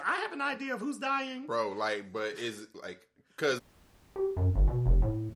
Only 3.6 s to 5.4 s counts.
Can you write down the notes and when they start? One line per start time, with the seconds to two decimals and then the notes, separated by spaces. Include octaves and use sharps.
4.16 G4
4.37 F#2
4.55 G1
4.68 B2
4.86 F1
5.02 A2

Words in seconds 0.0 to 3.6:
I have an idea of who's dying. bro. Like, but is like because